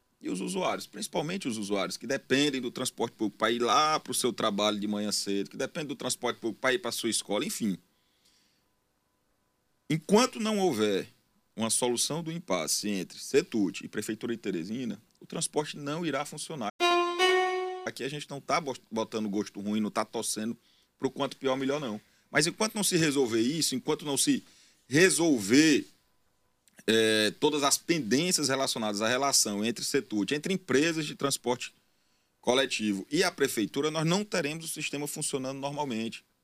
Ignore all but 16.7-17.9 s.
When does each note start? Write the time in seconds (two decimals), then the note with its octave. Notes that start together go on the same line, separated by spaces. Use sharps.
16.80 F4
17.18 F#4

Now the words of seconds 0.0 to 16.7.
e os usuários, principalmente os usuários que dependem do transporte público para ir lá para o seu trabalho de manhã cedo, que dependem do transporte público para ir para a sua escola, enfim. Enquanto não houver uma solução do impasse entre Setut e Prefeitura de Teresina, o transporte não irá funcionar.